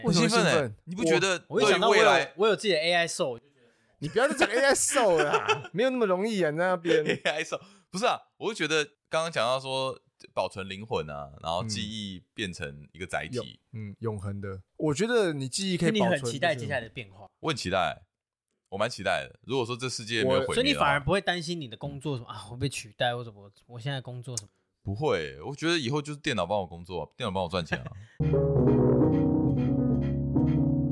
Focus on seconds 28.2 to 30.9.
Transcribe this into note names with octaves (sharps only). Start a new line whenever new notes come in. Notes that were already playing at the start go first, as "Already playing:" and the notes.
Already playing: D#2 C#3
G#4 C#5
C#2 B2 F#4 B4
D#4 G#4
F#4 B4
G#4 C#5
F#2 D#3 B3 D#4
C#4
B3
B3 D#4
C#2 B2 C#4
B3
C#4
B3
C#2 C#3 C#4
D#2 C#3 B3 D#4
C#4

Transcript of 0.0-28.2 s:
为什么兴奋？你不觉得？我一想到未来，我有自己的 AI Soul，你不要再讲 AI Soul 了，没有那么容易啊，在那边 AI Soul 不是啊，我就觉得刚刚讲到说。保存灵魂啊，然后记忆变成一个载体，嗯，嗯，永恒的。我觉得你记忆可以保存。你很期待接下来的变化。我很期待，我蛮期待的。如果说这世界没有毁灭，所以你反而不会担心你的工作什么啊，会被取代或者我我现在工作什么？不会，我觉得以后就是电脑帮我工作，电脑帮我赚钱啊。